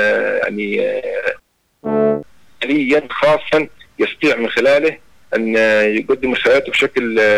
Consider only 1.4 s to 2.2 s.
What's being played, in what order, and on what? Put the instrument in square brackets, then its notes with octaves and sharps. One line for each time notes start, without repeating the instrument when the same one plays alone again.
[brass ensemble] D2 D3 A3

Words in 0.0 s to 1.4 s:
يعني